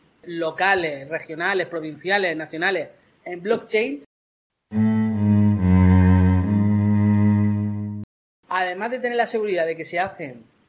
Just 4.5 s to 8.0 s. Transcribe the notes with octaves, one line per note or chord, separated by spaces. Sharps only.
A2
G#2
F#2
G#2